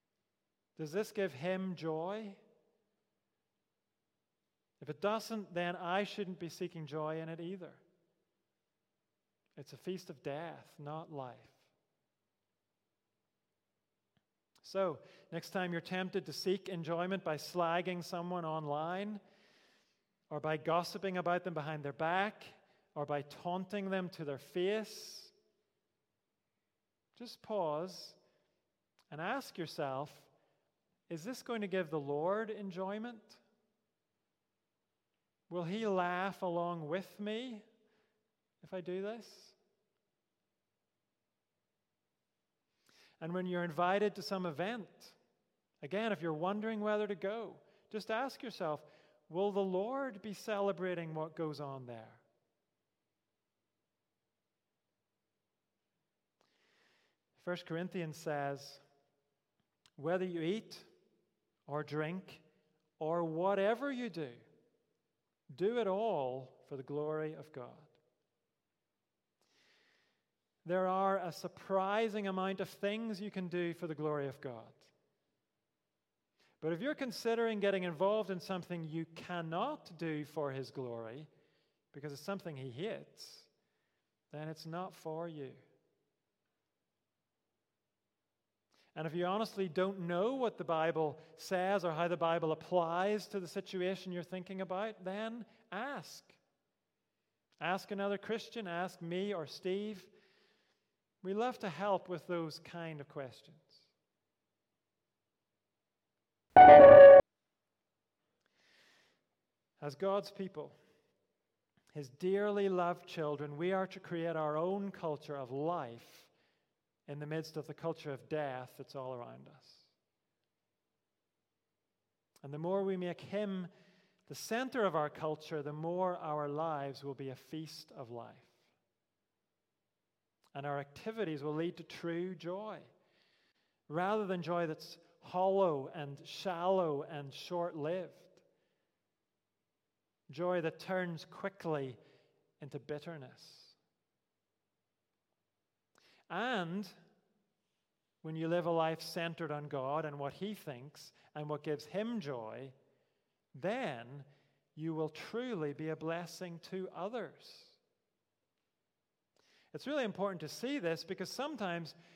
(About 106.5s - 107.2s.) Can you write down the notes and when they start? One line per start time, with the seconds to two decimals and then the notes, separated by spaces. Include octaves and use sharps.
106.56 F#5
106.68 D5
106.80 C#5